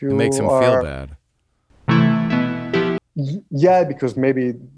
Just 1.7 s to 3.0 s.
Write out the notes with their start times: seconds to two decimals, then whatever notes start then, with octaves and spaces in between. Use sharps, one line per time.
1.88 C3 E3 A3 E4
2.30 B2 B3 E4
2.73 F3 B3 E4 G4